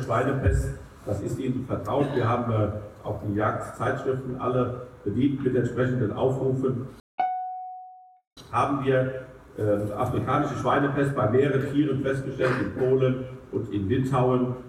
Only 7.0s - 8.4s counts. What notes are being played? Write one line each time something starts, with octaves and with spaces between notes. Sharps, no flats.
F#5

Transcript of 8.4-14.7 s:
Haben wir äh, afrikanische Schweinepest bei mehreren Tieren festgestellt in Polen und in Litauen.